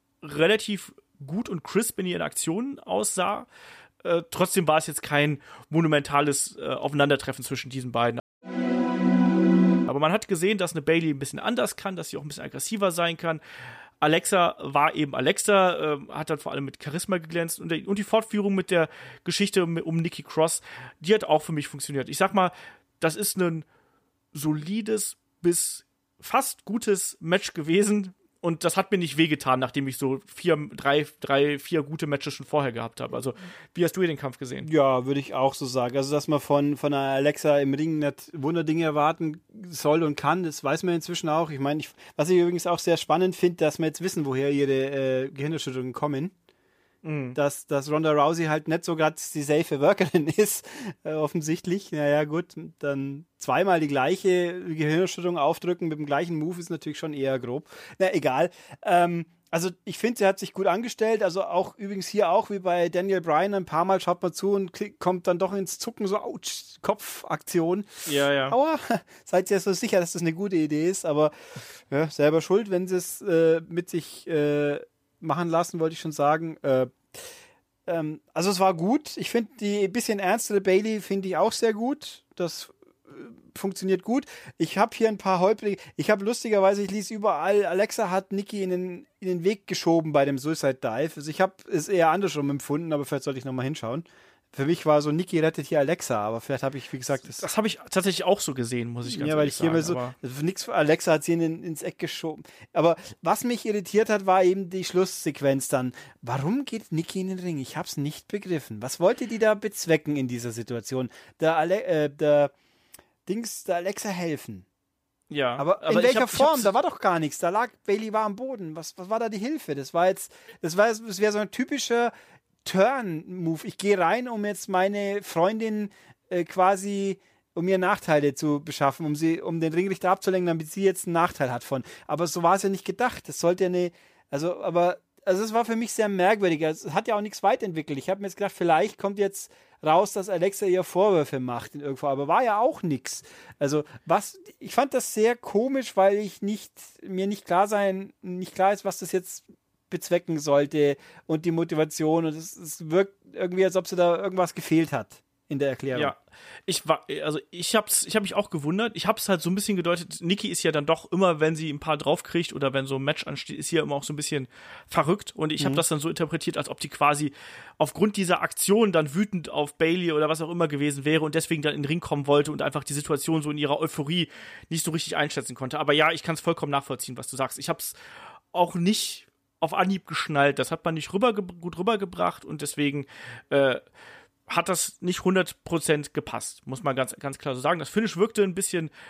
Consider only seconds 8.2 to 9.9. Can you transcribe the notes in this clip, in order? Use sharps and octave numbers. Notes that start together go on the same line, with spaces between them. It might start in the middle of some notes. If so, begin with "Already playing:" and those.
F#3 B3 C4 E4 B4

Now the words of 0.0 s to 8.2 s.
relativ gut und crisp in ihren Aktionen aussah. Äh, trotzdem war es jetzt kein monumentales äh, Aufeinandertreffen zwischen diesen beiden.